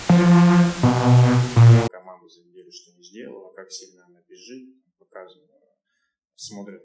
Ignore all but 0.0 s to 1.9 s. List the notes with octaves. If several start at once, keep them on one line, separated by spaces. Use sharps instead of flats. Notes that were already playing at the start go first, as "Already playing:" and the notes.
F3
B2
A#2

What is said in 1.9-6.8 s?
команда за неделю, что не сделала, как сильно она бежит, показывают, смотрят